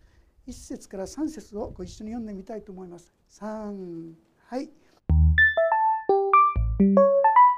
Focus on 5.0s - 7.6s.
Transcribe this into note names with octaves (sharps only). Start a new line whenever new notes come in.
D#2
A6
E5
A5
G4
D6
A1
G3
C#5
A5
B5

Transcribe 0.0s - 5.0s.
1節から3節をご一緒に読んでみたいと思います。3はい